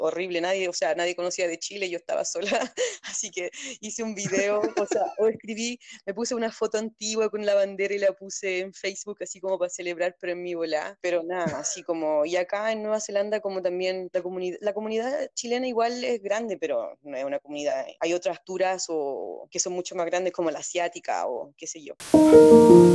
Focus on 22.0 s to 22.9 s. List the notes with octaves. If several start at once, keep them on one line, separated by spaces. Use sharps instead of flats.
D#4
A#4
A#3
F3